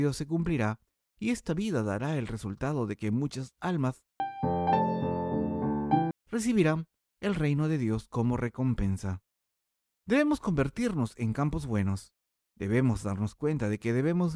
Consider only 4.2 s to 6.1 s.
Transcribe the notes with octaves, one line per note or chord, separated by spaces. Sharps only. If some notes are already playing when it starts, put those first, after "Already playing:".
Already playing: G5
F2
G5
F1 A5
F2
D2
D2
E3 G5